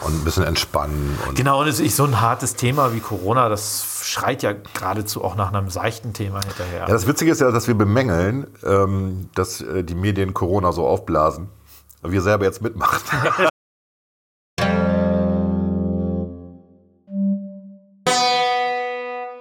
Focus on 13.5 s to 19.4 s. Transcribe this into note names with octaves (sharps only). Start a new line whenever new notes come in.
F2 G3
G3
B3